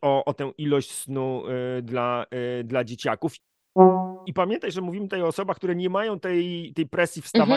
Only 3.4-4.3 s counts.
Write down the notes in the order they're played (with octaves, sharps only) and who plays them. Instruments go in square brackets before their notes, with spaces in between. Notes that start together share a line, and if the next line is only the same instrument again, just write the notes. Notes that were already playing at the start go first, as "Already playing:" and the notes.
[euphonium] F#3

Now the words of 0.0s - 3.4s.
o, o tę ilość snu y, dla, y, dla dzieciaków.